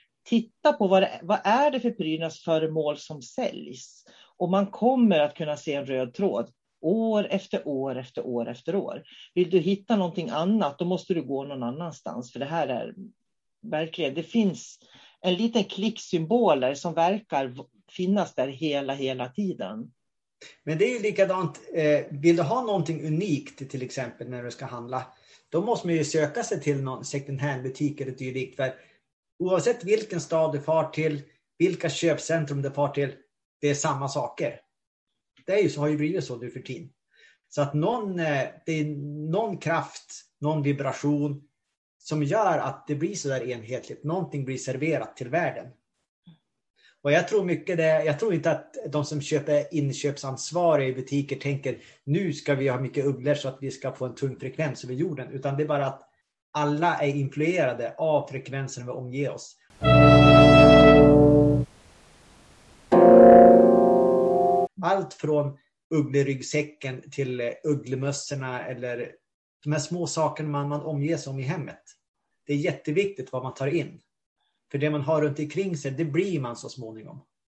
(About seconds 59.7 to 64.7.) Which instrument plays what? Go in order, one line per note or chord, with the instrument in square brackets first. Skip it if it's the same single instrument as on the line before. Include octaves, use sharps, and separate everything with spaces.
[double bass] B1 B2 [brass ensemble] D3 [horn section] E5
[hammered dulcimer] C3 F3 F#3 A#3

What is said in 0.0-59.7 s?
titta på vad, det, vad är det för prydnadsföremål som säljs. Och man kommer att kunna se en röd tråd år efter år efter år efter år. Vill du hitta någonting annat, då måste du gå någon annanstans, för det här är verkligen, det finns en liten klick symboler som verkar finnas där hela, hela tiden. Men det är ju likadant, eh, vill du ha någonting unikt till exempel när du ska handla, då måste man ju söka sig till någon second hand-butik eller dylikt. För oavsett vilken stad du far till, vilka köpcentrum du far till, det är samma saker. Det är ju, så har ju blivit så nu för tiden. Så att någon, eh, det är någon kraft, någon vibration som gör att det blir så där enhetligt. Någonting blir serverat till världen. Och jag tror mycket det, jag tror inte att de som köper inköpsansvariga i butiker tänker nu ska vi ha mycket ugglor så att vi ska få en tung frekvens över jorden. Utan det är bara att alla är influerade av frekvensen vi omger oss.